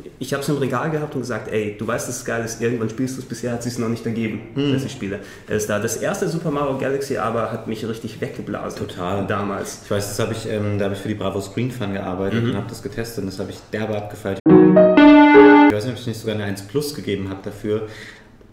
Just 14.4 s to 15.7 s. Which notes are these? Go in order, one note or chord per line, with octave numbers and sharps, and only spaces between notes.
D#3 F#3
D#5
D4
G#4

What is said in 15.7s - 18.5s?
Ich weiß nicht, ob ich nicht sogar eine 1 Plus gegeben habe dafür.